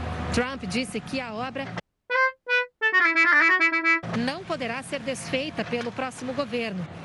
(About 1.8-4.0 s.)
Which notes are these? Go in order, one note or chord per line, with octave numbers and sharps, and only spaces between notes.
B4
C5
B4
A4
F#4
F4
E4
E4
F4
D4
E4
F#4
E4
E4
E4